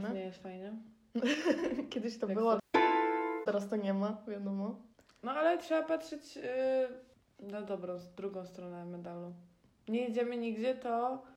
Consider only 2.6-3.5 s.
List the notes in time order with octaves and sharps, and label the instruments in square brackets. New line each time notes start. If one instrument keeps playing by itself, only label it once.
[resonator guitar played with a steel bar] E4 F4 A4 B4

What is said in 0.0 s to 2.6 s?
Teraz nie jest fajnie. Kiedyś to Jak było, coś.